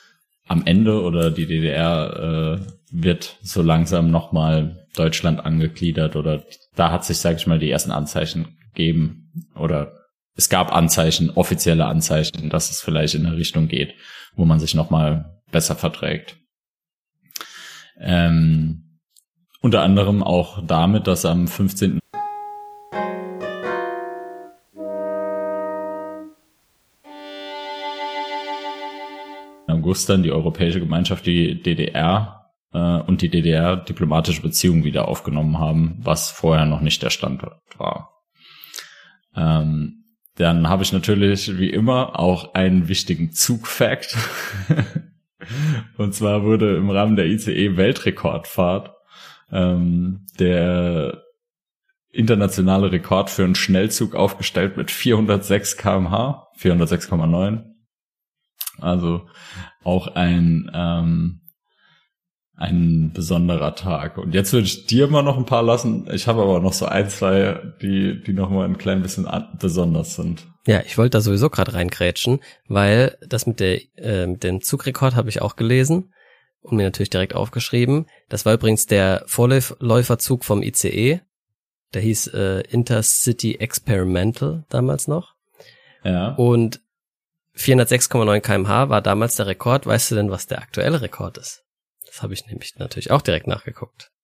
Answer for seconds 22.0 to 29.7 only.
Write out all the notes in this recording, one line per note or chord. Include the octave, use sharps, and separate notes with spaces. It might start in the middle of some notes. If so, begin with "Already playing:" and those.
G#4
F#3 G#3 C5
D5 D#5
D#4 F4 F#4 B4
G2 D#4
D4 G4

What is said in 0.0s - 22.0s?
am Ende oder die DDR äh, wird so langsam nochmal Deutschland angegliedert oder da hat sich, sage ich mal, die ersten Anzeichen gegeben oder es gab Anzeichen, offizielle Anzeichen, dass es vielleicht in eine Richtung geht, wo man sich nochmal besser verträgt. Ähm, unter anderem auch damit, dass am 15.